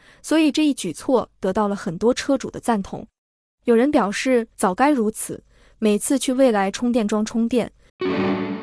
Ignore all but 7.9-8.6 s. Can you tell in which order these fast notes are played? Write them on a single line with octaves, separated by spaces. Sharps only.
F#4 C#4 A3 D4 G3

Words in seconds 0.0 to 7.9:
所以这一举措得到了很多车主的赞同。有人表示，早该如此。每次去蔚来充电桩充电，